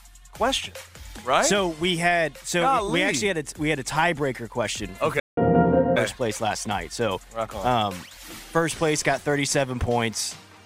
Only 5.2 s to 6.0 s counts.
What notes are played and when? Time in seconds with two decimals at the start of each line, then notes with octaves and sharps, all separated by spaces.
5.37 E2 C3 F3 A#3 A#4
5.55 A#3 A#4
5.72 F3 C4 C5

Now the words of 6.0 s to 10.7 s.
first place last night. So um, first place got 37 points.